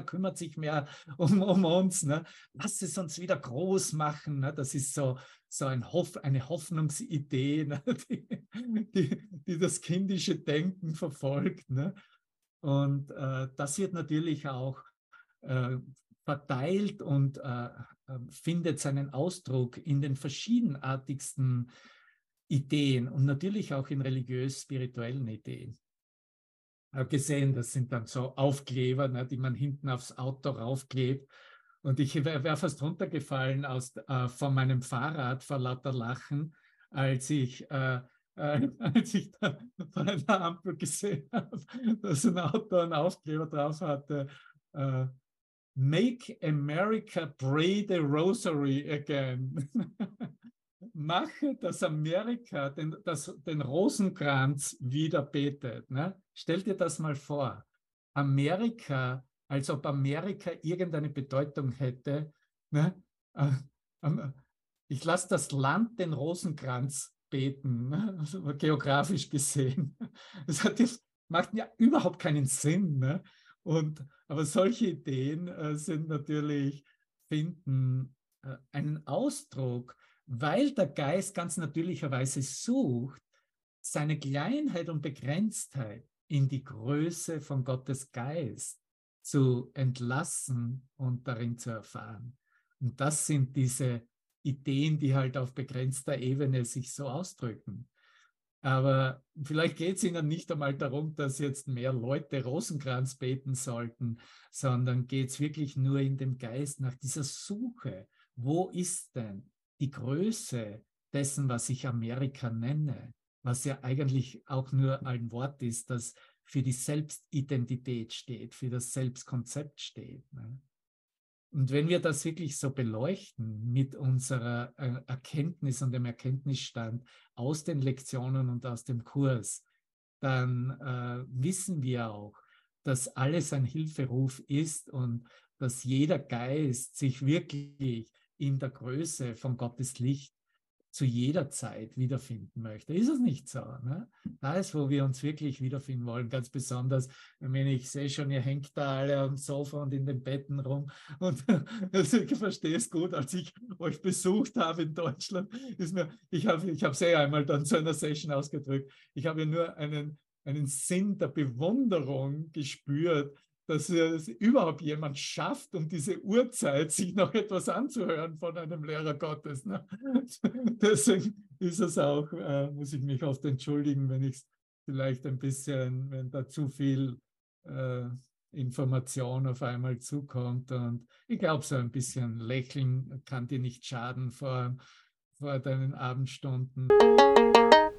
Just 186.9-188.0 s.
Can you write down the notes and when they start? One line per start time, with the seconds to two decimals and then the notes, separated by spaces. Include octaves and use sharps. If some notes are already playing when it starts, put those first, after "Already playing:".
Already playing: G#4
187.00 A#3
187.18 C#4
187.36 A#3
187.55 A#3
187.72 D#4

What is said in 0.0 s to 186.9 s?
kümmert sich mehr um, um uns. Ne? Lass es uns wieder groß machen. Ne? Das ist so, so ein Hoff, eine Hoffnungsidee, ne? die, die, die, das kindische Denken verfolgt. Ne? Und äh, das wird natürlich auch äh, verteilt und äh, äh findet seinen Ausdruck in den verschiedenartigsten Ideen und natürlich auch in religiös-spirituellen Ideen. Habe gesehen, das sind dann so Aufkleber, ne, die man hinten aufs Auto raufklebt. Und ich wäre wär fast runtergefallen aus, äh, von meinem Fahrrad vor lauter Lachen, als ich, äh, äh, als ich da vor einer Ampel gesehen habe, dass ein Auto einen Aufkleber drauf hatte. Äh, Make America pray the rosary again. mache, dass Amerika den, das, den Rosenkranz wieder betet. Ne? Stell dir das mal vor. Amerika, als ob Amerika irgendeine Bedeutung hätte. Ne? Äh, ähm, ich lasse das Land den Rosenkranz beten, ne? also geografisch gesehen. Das hat jetzt, macht ja überhaupt keinen Sinn. Ne? Und, aber solche Ideen äh, sind natürlich, finden äh, einen Ausdruck weil der Geist ganz natürlicherweise sucht, seine Kleinheit und Begrenztheit in die Größe von Gottes Geist zu entlassen und darin zu erfahren. Und das sind diese Ideen, die halt auf begrenzter Ebene sich so ausdrücken. Aber vielleicht geht es Ihnen nicht einmal darum, dass jetzt mehr Leute Rosenkranz beten sollten, sondern geht es wirklich nur in dem Geist nach dieser Suche. Wo ist denn die Größe dessen, was ich Amerika nenne, was ja eigentlich auch nur ein Wort ist, das für die Selbstidentität steht, für das Selbstkonzept steht. Ne? Und wenn wir das wirklich so beleuchten mit unserer äh, Erkenntnis und dem Erkenntnisstand aus den Lektionen und aus dem Kurs, dann äh, wissen wir auch, dass alles ein Hilferuf ist und dass jeder Geist sich wirklich in der Größe von Gottes Licht zu jeder Zeit wiederfinden möchte. Ist es nicht so? Ne? Da ist, wo wir uns wirklich wiederfinden wollen, ganz besonders, wenn ich sehe schon, ihr hängt da alle am Sofa und in den Betten rum und also ich verstehe es gut, als ich euch besucht habe in Deutschland, ist mir, ich habe ich habe sehr einmal dann zu einer Session ausgedrückt, ich habe nur einen, einen Sinn der Bewunderung gespürt, dass es überhaupt jemand schafft, um diese Uhrzeit sich noch etwas anzuhören von einem Lehrer Gottes. Ne? Deswegen ist es auch, äh, muss ich mich oft entschuldigen, wenn ich es vielleicht ein bisschen, wenn da zu viel äh, Information auf einmal zukommt. Und ich glaube, so ein bisschen Lächeln kann dir nicht schaden vor, vor deinen Abendstunden.